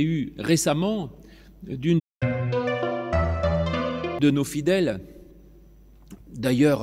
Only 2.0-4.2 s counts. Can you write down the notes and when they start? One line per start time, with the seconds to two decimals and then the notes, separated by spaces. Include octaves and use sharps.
2.22 B2 C5
2.52 B3
2.67 D5
2.83 F4
3.13 E2 E5
3.43 E2 D5
3.66 C5
3.73 B3 D5
4.04 F4